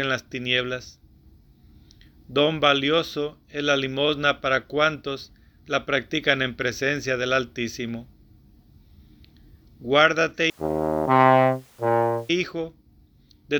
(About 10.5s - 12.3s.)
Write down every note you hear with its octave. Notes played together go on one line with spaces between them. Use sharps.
D#2
C3
A#2